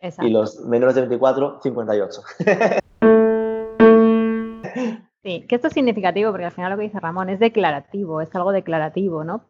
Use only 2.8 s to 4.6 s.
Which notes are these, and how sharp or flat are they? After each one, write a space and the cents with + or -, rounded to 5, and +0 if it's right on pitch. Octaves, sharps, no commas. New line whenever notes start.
A3 +15
A3 +30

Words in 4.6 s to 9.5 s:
Sí, que esto es significativo porque al final lo que dice Ramón es declarativo, es algo declarativo, ¿no?